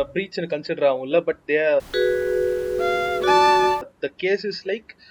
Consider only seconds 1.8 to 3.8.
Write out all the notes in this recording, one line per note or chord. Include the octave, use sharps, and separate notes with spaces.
F#4 G#4 B4
F5
F#4 D5 A5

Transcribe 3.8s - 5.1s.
the case is like